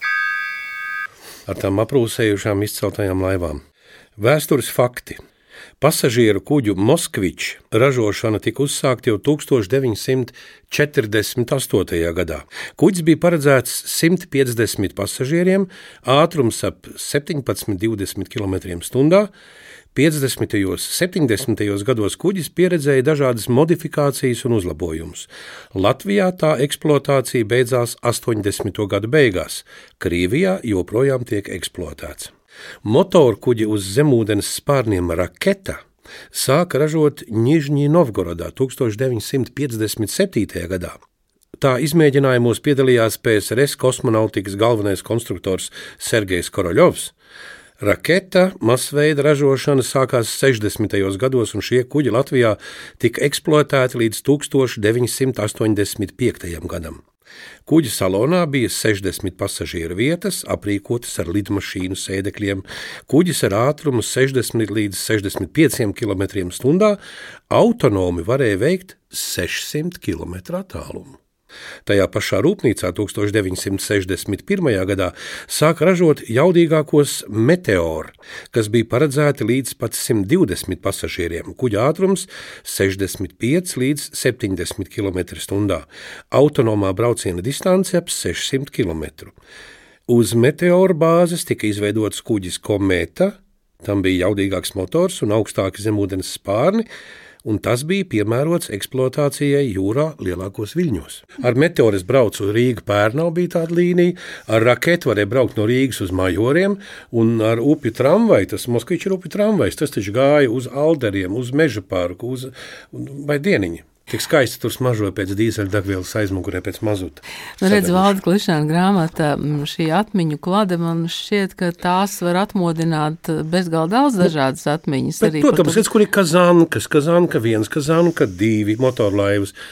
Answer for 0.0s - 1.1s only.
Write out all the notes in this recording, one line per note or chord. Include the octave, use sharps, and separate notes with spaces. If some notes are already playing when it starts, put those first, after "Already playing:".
D#6 G6 G#6 B6 C#7 D7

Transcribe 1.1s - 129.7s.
Ar tām aprūsējušām izceltajām laivām. Vēstures fakti. Pasažieru kuģu Moskvičs ražošana tika uzsākta jau 1948. gadā. Kuģis bija paredzēts 150 pasažieriem, ātrums ap 17-20 km/h. 50. un 70. gados kuģis pieredzēja dažādas modifikācijas un uzlabojumus. Latvijā tā eksploatācija beidzās 80. gadu beigās, Krievijā joprojām tiek eksploatēts. Motorkuģi uz zemūdens spārniem raketa sāka ražot Nižņī Novgorodā 1957. gadā. Tā izmēģinājumos piedalījās PSRS kosmonautikas galvenais konstruktors Sergejs Koroļovs, Raketa masveida ražošana sākās 60. gados, un šie kuģi Latvijā tika eksploatēti līdz 1985. gadam. Kuģa salonā bija 60 pasažieru vietas, aprīkotas ar lidmašīnu sēdekļiem, kuģis ar ātrumu 60 līdz 65 km/h autonomi varēja veikt 600 km attālumu. Tajā pašā rūpnīcā 1961. gadā sāka ražot jaudīgākos meteoru, kas bija paredzēti līdz pat 120 pasažieriem, kuģa ātrums 65 līdz 70 km/h, autonomā brauciena distance ap 600 km. Uz meteoru bāzes tika izveidots kuģis Kometa, tam bija jaudīgāks motors un augstāki zemūdens spārni, un tas bija piemērots eksploatācijai jūrā lielākos viļņos. Ar meteoru es braucu Rīgā, Pērnau bija tāda līnija, ar raketu varēja braukt no Rīgas uz Majoriem, un ar upju tramvaju, tas Moskvičs ir upju tramvajs, tas taču gāja uz Alderiem, uz Meža parku, uz vai Dieniņu. Tik skaisti tur smaržoja pēc dīzeļdegvielas aizmugurē, pēc mazuta. Nu, redz, Valda Klišāna grāmata, šī atmiņu klade, man šķiet, ka tās var atmodināt bezgalīgi daudz nu, dažādas atmiņas. Bet, protams, redz, kur ir kazankas, kazanka viens, kazanka divi, motorlaivas.